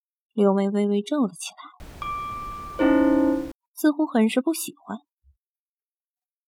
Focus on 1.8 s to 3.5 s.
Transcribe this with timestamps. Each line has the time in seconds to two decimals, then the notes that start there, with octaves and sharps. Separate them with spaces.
2.02 D6
2.79 C#4 D#4 E4 C5